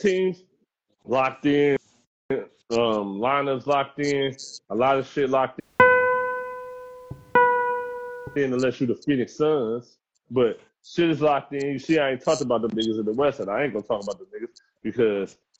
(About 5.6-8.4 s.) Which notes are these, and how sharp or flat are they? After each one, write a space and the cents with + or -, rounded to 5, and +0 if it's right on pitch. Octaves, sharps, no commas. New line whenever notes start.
B4 +30
B4 -15